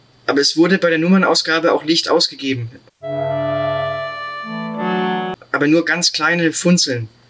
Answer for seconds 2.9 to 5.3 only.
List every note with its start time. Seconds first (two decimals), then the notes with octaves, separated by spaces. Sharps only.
3.03 G2 C#3 E5
3.35 D5
4.44 E3 A3
4.78 F#3 D4